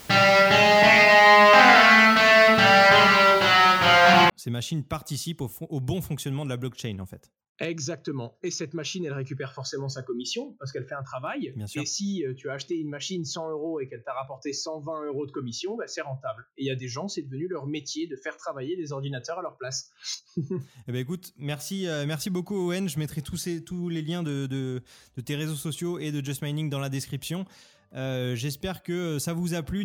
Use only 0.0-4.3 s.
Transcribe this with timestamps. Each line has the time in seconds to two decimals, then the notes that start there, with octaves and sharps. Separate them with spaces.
0.10 G3
0.51 G#3
0.83 A3
0.92 G#3
1.53 C4
1.60 B3
1.68 A#3
1.75 A3
2.16 A3
2.58 G3
2.91 G#3
3.00 G3
3.42 F#3
3.83 F3
4.06 F#3
4.14 F3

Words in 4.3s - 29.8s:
Ces machines participent au, au bon fonctionnement de la blockchain, en fait. Exactement. Et cette machine, elle récupère forcément sa commission parce qu'elle fait un travail. Bien sûr. Et si euh, tu as acheté une machine 100 euros et qu'elle t'a rapporté 120 euros de commission, bah, c'est rentable. Et il y a des gens, c'est devenu leur métier de faire travailler des ordinateurs à leur place. eh ben écoute, merci, euh, merci beaucoup Owen. Je mettrai tous, ces, tous les liens de, de, de tes réseaux sociaux et de Just Mining dans la description. Euh, j'espère que ça vous a plu.